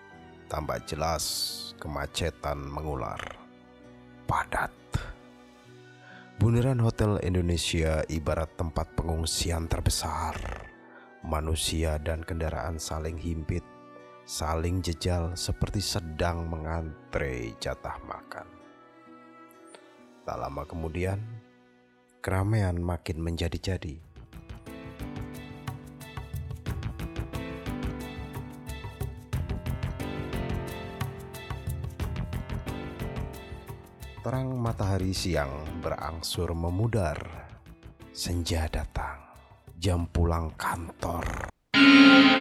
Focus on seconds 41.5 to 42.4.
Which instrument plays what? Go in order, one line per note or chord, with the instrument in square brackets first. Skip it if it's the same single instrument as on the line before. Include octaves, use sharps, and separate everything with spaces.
[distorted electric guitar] G#3 A3 [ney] C4 [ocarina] C#4 [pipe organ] F6